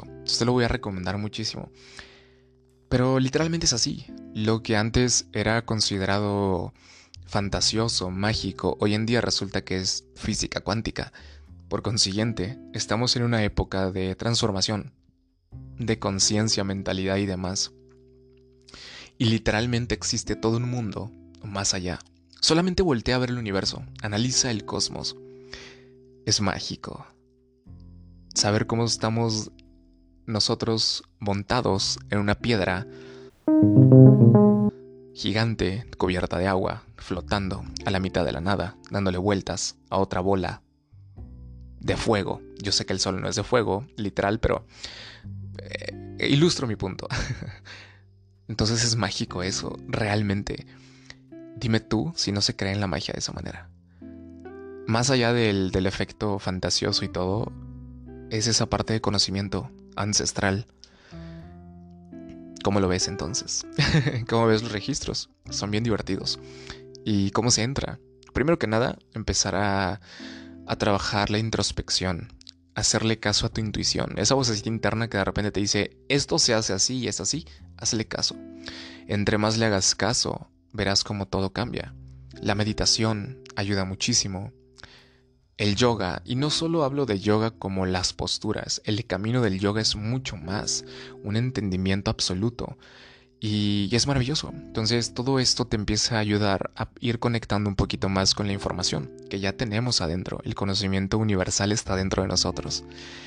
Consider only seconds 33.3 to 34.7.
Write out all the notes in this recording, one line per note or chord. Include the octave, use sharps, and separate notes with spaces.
D#4
G#2
C3
C3
G#3
A#2
G#3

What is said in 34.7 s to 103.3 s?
gigante cubierta de agua, flotando a la mitad de la nada, dándole vueltas a otra bola de fuego. Yo sé que el sol no es de fuego, literal, pero eh, ilustro mi punto. Entonces es mágico eso, realmente. Dime tú si no se cree en la magia de esa manera más allá del, efecto fantasioso y todo, es esa parte de conocimiento ancestral. ¿Cómo lo ves entonces? ¿Cómo ves los registros? Son bien divertidos. ¿Y cómo se entra? Primero que nada, empezar a, a trabajar la introspección, hacerle caso a tu intuición, esa vocecita interna que de repente te dice, esto se hace así y es así, hazle caso. Entre más le hagas caso, verás cómo todo cambia. La meditación ayuda muchísimo. El yoga, y no solo hablo de yoga como las posturas, el camino del yoga es mucho más, un entendimiento absoluto. Y, es maravilloso. Entonces todo esto te empieza a ayudar a ir conectando un poquito más con la información que ya tenemos adentro. El conocimiento universal está dentro de nosotros.